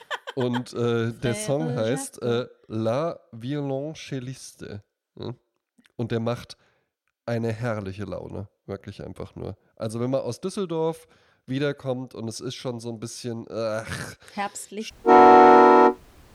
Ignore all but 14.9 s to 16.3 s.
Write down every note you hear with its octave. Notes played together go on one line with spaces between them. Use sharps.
B3 D4 E4 F#4 A#4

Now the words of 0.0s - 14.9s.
Und äh, der Song heißt äh. La Violoncelliste. Ja. Und der macht eine herrliche Laune. Wirklich einfach nur. Also wenn man aus Düsseldorf wiederkommt und es ist schon so ein bisschen ach, Herbstlich.